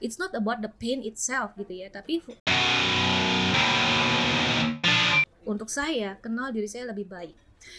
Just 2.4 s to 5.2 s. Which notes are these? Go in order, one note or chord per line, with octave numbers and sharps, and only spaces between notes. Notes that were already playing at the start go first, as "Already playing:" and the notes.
F#2 B2
D#2 B2
F3 D4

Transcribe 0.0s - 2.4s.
It's not about the pain itself gitu ya tapi